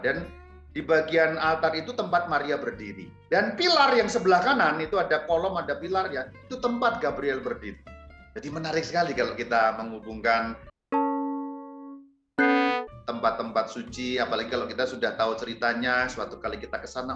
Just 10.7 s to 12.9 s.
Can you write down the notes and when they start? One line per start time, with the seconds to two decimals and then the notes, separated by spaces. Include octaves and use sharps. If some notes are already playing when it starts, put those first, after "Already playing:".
10.92 C#4 A#4 A5
12.39 B3 C#4 A4 F#6 G6 C7